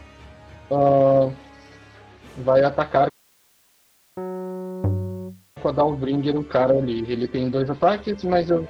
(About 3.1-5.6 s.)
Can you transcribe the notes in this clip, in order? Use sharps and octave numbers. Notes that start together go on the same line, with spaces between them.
F#3
G2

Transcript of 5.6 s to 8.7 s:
com a Dalbringer o cara ali. Ele tem dois ataques, mas eu